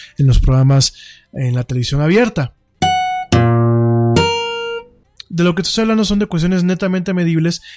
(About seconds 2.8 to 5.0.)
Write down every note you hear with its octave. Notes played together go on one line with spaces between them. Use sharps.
F#5
A#2
A#4